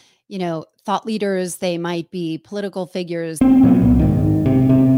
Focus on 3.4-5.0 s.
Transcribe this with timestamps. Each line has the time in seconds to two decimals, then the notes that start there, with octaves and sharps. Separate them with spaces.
3.41 C4
3.63 A#2 F#3 A3 B3
3.82 C2
3.99 G#2 D#3
4.46 C3
4.69 C3